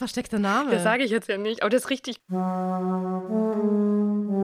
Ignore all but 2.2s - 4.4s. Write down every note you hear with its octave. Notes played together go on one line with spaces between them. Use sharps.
F#3
A3
G#3
G3